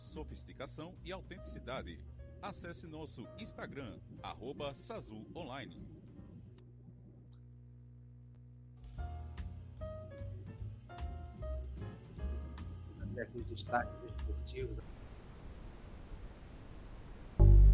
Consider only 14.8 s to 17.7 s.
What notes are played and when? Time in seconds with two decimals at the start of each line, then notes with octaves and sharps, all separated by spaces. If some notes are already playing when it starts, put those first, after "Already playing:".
17.40 G1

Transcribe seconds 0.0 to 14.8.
sofisticação e autenticidade. Acesse nosso Instagram, arroba Sazu Online. Né, aqui os destaques esportivos